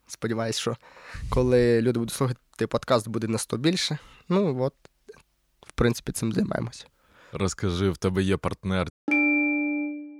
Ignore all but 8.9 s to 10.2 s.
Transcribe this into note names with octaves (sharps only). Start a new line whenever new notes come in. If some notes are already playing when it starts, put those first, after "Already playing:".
D4 D7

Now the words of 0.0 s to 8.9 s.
Сподіваюсь, що коли люди будуть слухати подкаст, буде на 100 більше. Ну от, в принципі, цим займаємося. Розкажи, в тебе є партнер